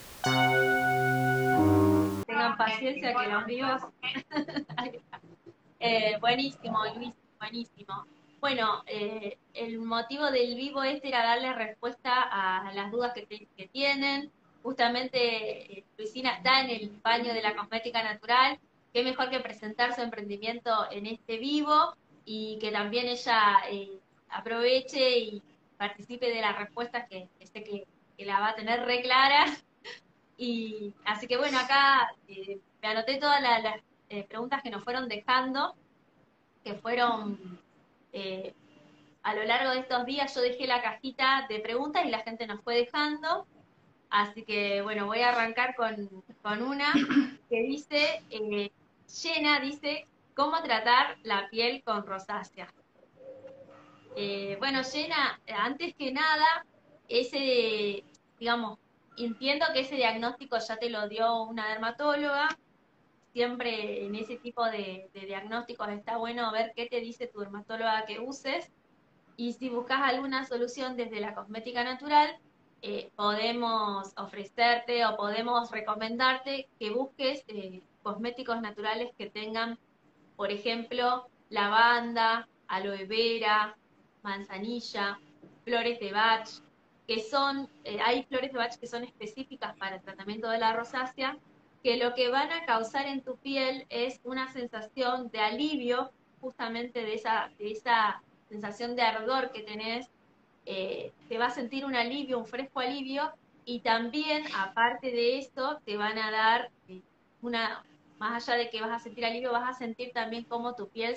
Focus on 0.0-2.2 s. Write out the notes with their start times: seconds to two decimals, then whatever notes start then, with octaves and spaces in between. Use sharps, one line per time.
0.24 C3 F#5
1.56 G2 D#4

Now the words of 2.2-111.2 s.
Tengan paciencia que los vivos. eh, buenísimo, Luis, buenísimo. Bueno, eh, el motivo del vivo este era darle respuesta a las dudas que, que tienen. Justamente eh, Luisina está en el baño de la cosmética natural. Qué mejor que presentar su emprendimiento en este vivo y que también ella eh, aproveche y participe de las respuestas que, sé que, la va a tener re clara. Y así que bueno, acá eh, me anoté todas las, eh, preguntas que nos fueron dejando, que fueron eh, a lo largo de estos días. Yo dejé la cajita de preguntas y la gente nos fue dejando. Así que bueno, voy a arrancar con, con una que dice, llena, dice, ¿cómo tratar la piel con rosácea? Eh, bueno, Jenna, antes que nada, ese, digamos, entiendo que ese diagnóstico ya te lo dio una dermatóloga. Siempre en ese tipo de, diagnósticos está bueno ver qué te dice tu dermatóloga que uses. Y si buscas alguna solución desde la cosmética natural, eh, podemos ofrecerte o podemos recomendarte que busques eh, cosméticos naturales que tengan, por ejemplo, lavanda, aloe vera, manzanilla, flores de Bach, que son, eh, hay flores de Bach que son específicas para el tratamiento de la rosácea, que lo que van a causar en tu piel es una sensación de alivio, justamente de esa, de esa sensación de ardor que tenés, eh, te va a sentir un alivio, un fresco alivio, y también, aparte de esto, te van a dar eh, una, más allá de que vas a sentir alivio, vas a sentir también cómo tu piel